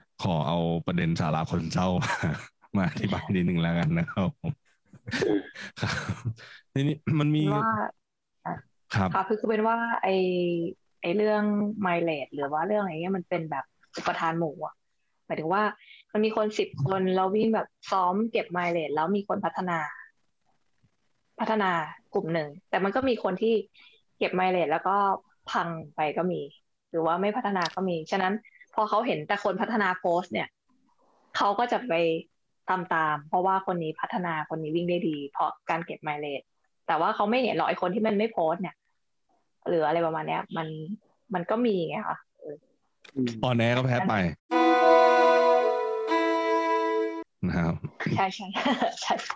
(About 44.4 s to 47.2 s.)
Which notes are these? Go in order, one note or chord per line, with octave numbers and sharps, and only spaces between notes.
B3 E4 F4
E5
E5
A4
E4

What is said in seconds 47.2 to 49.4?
นะครับใช่ใช่ใช่